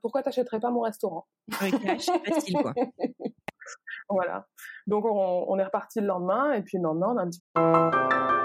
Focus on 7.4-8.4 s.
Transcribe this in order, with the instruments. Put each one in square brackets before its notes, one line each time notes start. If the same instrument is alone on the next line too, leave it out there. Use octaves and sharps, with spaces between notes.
[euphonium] E3 [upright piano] C6 E6
[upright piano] C6 E6
[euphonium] C3 [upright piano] D6 G6
[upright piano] E6 A6
D6 G6